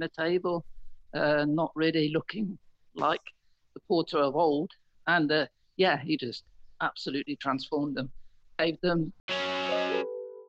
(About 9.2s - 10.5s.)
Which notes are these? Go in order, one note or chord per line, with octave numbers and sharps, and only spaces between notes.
F#3 C#4
C5 D#5
G4 A4 B4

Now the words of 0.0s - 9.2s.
the table, uh, not really looking like the Porto of old. And uh, yeah, he just absolutely transformed them, gave them